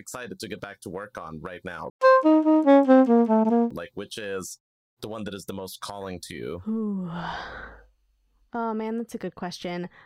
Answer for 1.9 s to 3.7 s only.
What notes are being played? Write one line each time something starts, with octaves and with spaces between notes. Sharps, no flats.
C5
D#4
D#4
C#4
C4
A#3
A3
A3
A#3